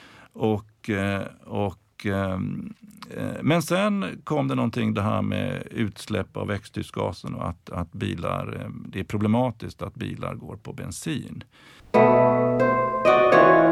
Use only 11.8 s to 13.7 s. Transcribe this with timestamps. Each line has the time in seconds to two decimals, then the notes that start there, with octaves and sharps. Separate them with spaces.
11.94 B2 A3 B3
12.60 C5
13.05 F#4 D5 D#5
13.32 E3 F4 F#4 C#5